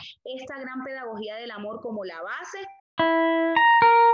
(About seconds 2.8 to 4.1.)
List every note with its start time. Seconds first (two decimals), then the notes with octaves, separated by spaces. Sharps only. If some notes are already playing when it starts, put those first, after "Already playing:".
2.99 E4
3.56 A#5
3.82 A#4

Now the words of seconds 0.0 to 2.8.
esta gran pedagogía del amor como la base